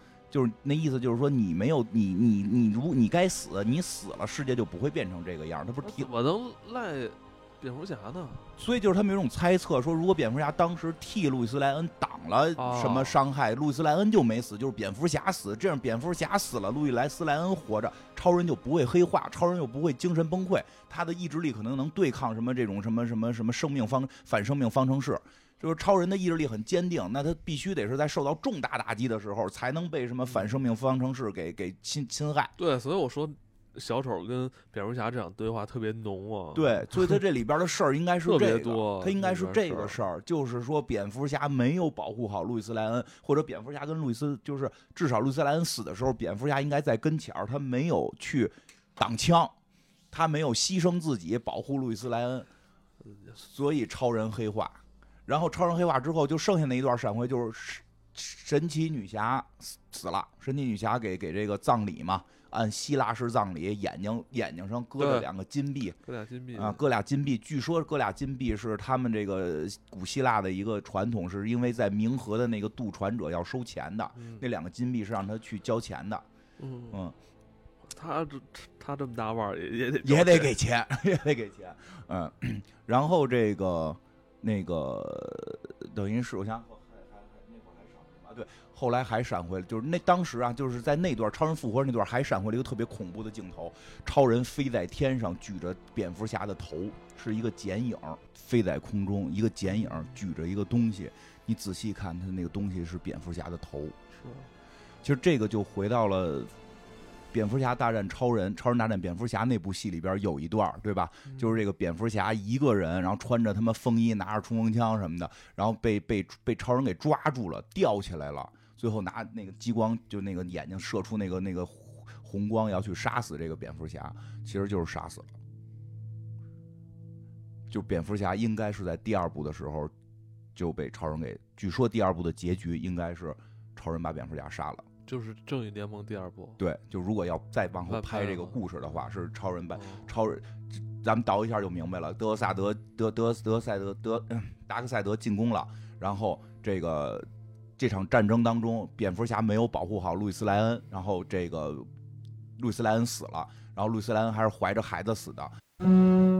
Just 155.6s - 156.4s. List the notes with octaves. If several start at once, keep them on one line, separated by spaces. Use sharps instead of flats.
F#3